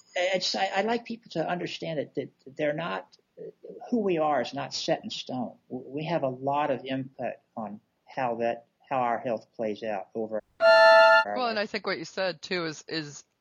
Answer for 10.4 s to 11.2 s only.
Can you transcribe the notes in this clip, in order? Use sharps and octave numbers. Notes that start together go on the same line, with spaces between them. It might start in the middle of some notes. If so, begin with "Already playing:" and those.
E5 A5 F6